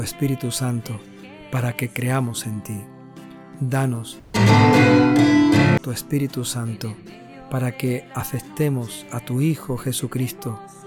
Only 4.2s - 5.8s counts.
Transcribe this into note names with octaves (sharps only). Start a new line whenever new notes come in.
A2 E3 G3 A3 A#5
B2 D3 D#3 B3 C4 A4
B2 D3 F#4 B4 F5
D3 E4
G#2 C#3 F3 A3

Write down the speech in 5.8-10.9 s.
tu Espíritu Santo para que aceptemos a tu Hijo Jesucristo